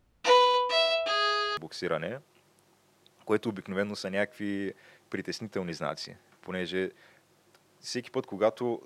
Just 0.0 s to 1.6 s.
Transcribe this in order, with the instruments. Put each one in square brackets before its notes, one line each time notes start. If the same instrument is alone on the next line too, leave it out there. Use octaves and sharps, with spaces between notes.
[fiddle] B4
E5
G#4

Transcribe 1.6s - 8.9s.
боксиране, което обикновено са някакви притеснителни знаци, понеже всеки път, когато